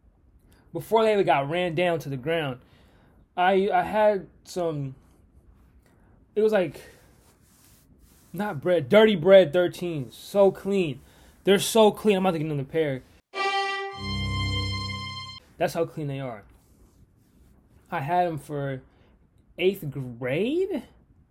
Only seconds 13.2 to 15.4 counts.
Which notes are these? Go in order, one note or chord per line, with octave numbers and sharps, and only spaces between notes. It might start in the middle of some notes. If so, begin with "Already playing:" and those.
G4
C2 G2 C6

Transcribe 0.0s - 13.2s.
before they got ran down to the ground, I I had some. It was like not Bred, dirty Bred 13s. So clean. They're so clean. I'm about to get another pair.